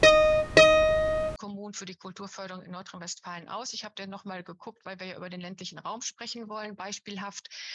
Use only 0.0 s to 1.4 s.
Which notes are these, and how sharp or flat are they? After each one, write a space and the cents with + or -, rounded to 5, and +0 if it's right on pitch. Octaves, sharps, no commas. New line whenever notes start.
D#5 -10
D#5 +10